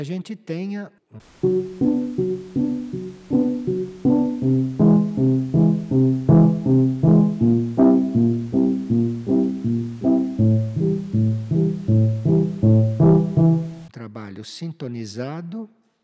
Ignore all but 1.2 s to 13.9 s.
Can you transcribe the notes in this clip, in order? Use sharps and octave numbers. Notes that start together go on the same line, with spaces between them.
F#3
B3 D4
F#3
B3 D4
F#3
B3 D4
F#3
B3 D4
C3
E3 G#3
C3
E3 G#3
C3
E3 G#3
C3
E3 G#3
A#2
G3 C4 E4
A#2
G3 C4 E4
A#2
G3 C4 E4
A#2
G3 C4 E4
A2
E3 G3
A2
E3 G3
A2
E3 G3
A2
E3 G3
E3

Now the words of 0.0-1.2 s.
a gente tenha um